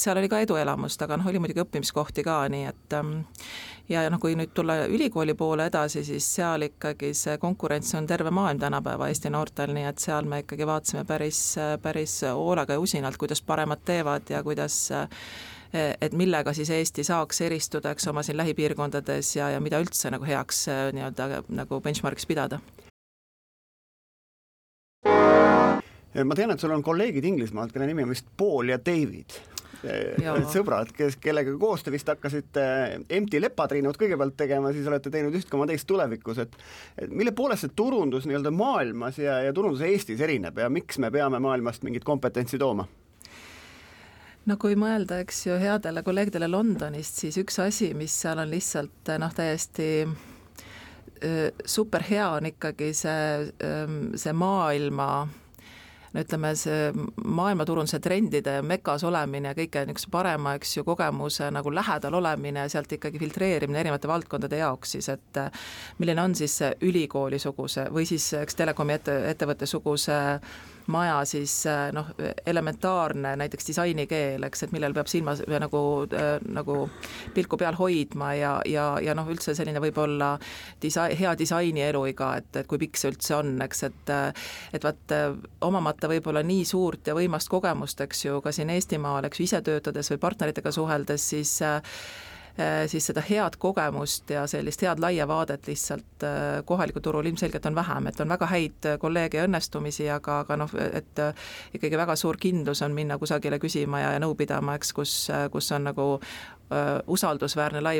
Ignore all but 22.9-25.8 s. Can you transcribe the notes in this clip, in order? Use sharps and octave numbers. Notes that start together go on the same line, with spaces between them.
F#2 D#3 G#3 B3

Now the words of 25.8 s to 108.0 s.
Ma tean, et sul on kolleegid Inglismaalt, kelle nimi on vist Paul ja David sõbrad, kes, kellega koos te vist hakkasite empty lepatriinut kõigepealt tegema, siis olete teinud üht koma teist tulevikus, et et mille poolest see turundus nii-öelda maailmas ja, ja turundus Eestis erineb ja miks me peame maailmast mingit kompetentsi tooma? no kui mõelda, eks ju, headele kolleegidele Londonist, siis üks asi, mis seal on lihtsalt noh, täiesti super hea on ikkagi see, see maailma no ütleme, see maailmaturunduse trendide mekas olemine ja kõige niisuguse parema, eks ju, kogemuse nagu lähedal olemine ja sealt ikkagi filtreerimine erinevate valdkondade jaoks siis, et milline on siis see ülikoolisuguse või siis eks telekomi ette, ettevõtte suguse maja siis noh, elementaarne näiteks disainikeel, eks, et millel peab silmas nagu, nagu pilku peal hoidma ja, ja, ja noh, üldse selline võib-olla disa-, hea disaini eluiga, et, et kui pikk see üldse on, eks, et et vaat omamata võib-olla nii suurt ja võimast kogemust, eks ju, ka siin Eestimaal, eks ju, ise töötades või partneritega suheldes, siis äh, siis seda head kogemust ja sellist head laia vaadet lihtsalt äh, kohalikul turul ilmselgelt on vähem, et on väga häid kolleege ja õnnestumisi, aga, aga noh, et ikkagi väga suur kindlus on minna kusagile küsima ja, ja nõu pidama, eks, kus, kus on nagu usaldusväärne lai